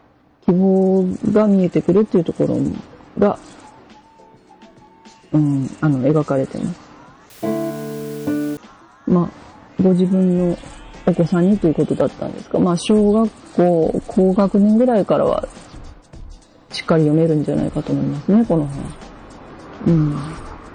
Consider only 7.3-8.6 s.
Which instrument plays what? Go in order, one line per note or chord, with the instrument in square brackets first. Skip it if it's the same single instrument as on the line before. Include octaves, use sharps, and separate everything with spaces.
[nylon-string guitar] D3 A3 E4
D4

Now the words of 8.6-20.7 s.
まあ、ご自分のお子さんにということだったんですが、まあ、小学校、高学年ぐらいからは、しっかり読めるんじゃないかと思いますね、この本。うん。